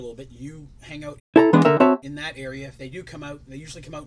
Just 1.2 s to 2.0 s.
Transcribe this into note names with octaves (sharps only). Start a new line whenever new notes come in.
E4 A4 A#5
E3 G#3 B3 D4
D3 A#4 E5
C4 F#4 C#5 E5 A5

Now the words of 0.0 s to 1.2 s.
a little bit. You hang out